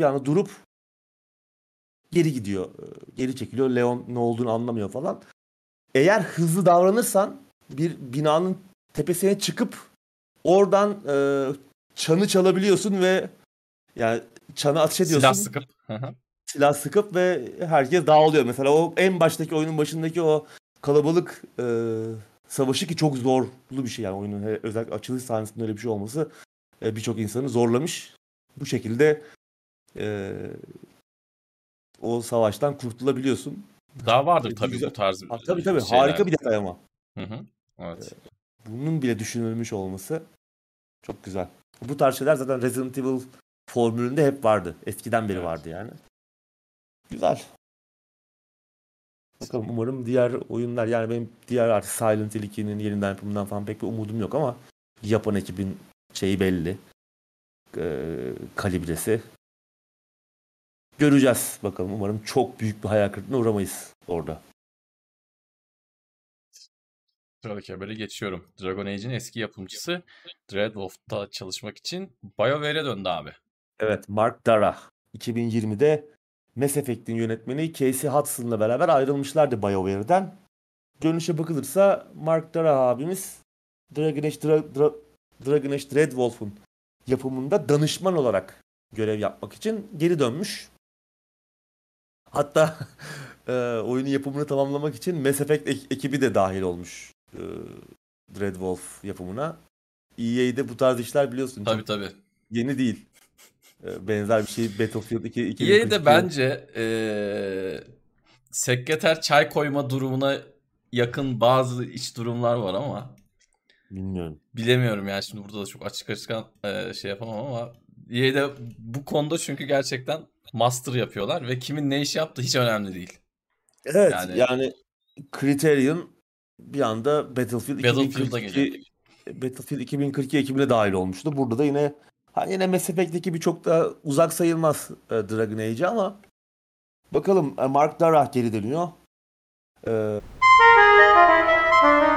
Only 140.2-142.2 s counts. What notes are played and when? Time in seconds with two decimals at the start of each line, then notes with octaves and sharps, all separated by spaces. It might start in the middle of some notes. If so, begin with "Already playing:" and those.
140.42 C6
140.60 A#4
140.76 G#4
140.99 D#5
141.15 F4
141.27 E4
141.48 E5
141.71 C6
141.83 D4
142.00 D#4